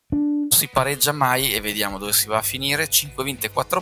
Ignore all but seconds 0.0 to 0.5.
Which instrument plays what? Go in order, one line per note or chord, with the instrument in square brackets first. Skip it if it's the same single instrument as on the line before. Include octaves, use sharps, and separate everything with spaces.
[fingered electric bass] D4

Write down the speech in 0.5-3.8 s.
si pareggia mai e vediamo dove si va a finire, 5 vinte e 4